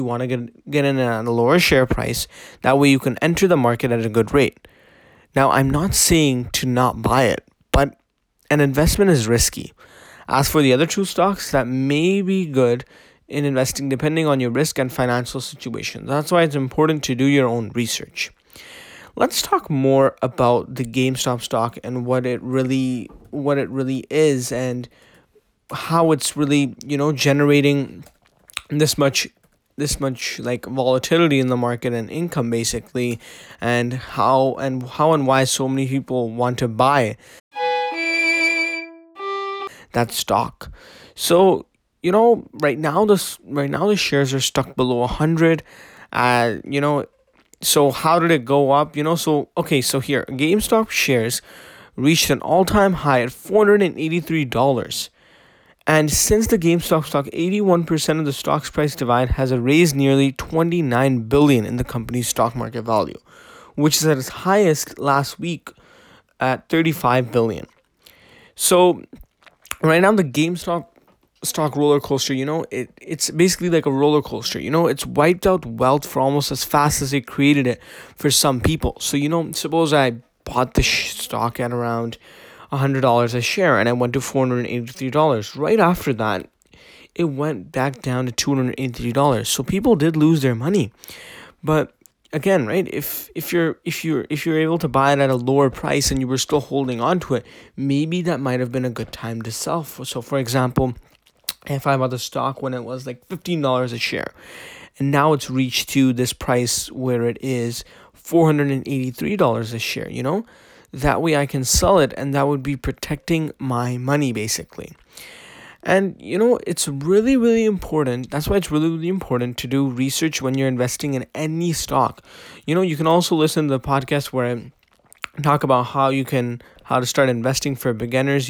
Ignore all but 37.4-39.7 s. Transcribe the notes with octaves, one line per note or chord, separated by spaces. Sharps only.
B4 G#5
E4 D7
G4